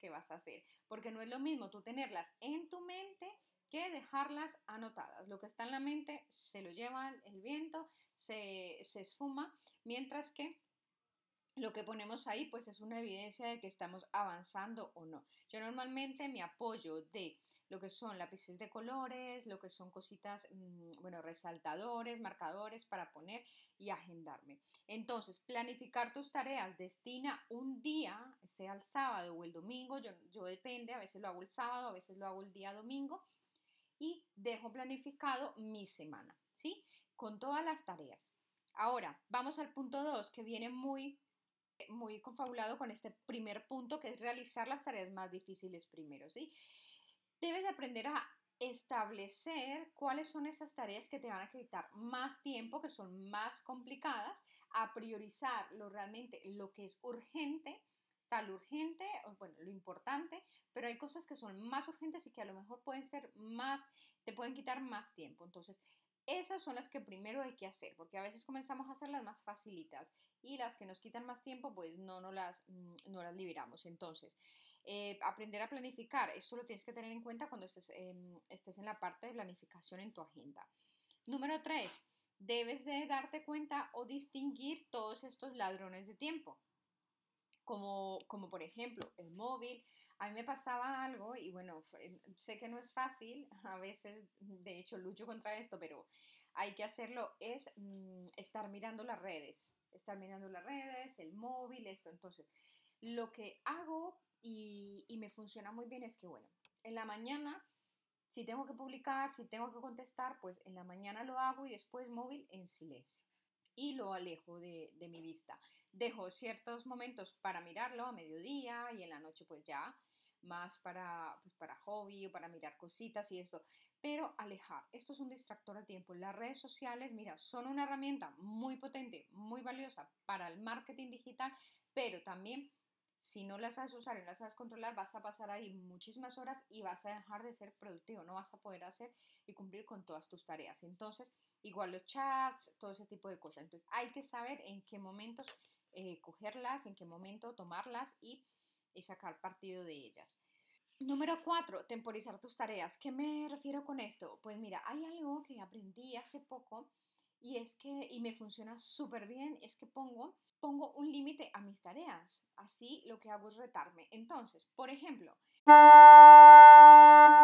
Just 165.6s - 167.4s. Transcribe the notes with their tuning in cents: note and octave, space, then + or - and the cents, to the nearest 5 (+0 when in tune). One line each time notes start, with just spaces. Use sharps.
D4 +30